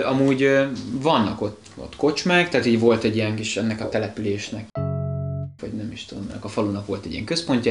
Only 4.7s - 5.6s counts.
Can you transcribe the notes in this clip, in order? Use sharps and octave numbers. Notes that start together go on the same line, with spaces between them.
F#2 C#3 E5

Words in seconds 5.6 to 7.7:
vagy nem is tudom, ennek a falunak volt egy ilyen központja,